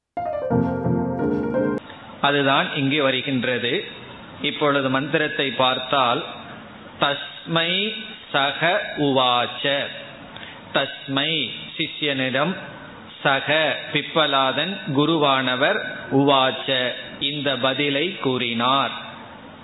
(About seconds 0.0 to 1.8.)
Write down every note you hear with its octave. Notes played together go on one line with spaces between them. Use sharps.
F5
D#5
D5
C5
F2 C3 F3 A#3 A#4
F2 C3 F3 A#3
D#2 D3 G#3 A#4
A#4
A#4
D3 G#3 C5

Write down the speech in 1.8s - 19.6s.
அதுதான் இங்கே வருகின்றது. இப்பொழுது மந்திரத்தை பார்த்தால் தஸ்மை சக உவாச்ச. தஸ்மை சிஷ்யனிடம் சக பிப்பலாதன் குருவானவர் உவாச்ச. இந்த பதிலை கூறினார்.